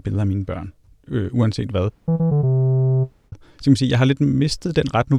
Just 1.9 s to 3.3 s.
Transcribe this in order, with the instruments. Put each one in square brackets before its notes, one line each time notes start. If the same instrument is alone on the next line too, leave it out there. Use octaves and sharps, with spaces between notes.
[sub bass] E3
E3
D3
C3